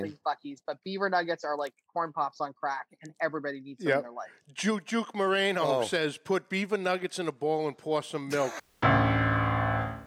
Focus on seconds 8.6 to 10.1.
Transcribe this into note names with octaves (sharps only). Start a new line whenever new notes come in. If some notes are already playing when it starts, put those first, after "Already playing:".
A1 D2